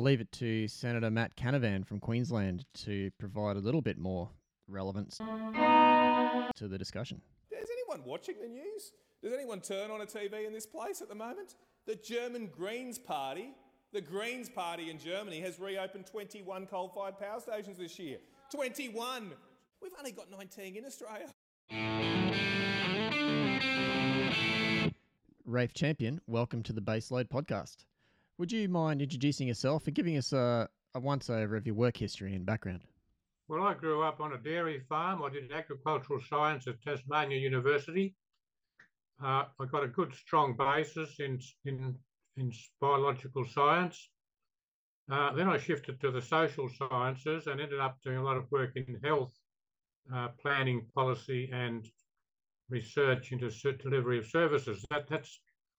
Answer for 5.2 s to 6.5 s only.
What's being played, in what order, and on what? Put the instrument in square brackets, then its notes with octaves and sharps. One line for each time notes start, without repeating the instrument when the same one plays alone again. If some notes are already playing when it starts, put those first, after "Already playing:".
Already playing: [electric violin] A3
[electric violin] B3 [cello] D#4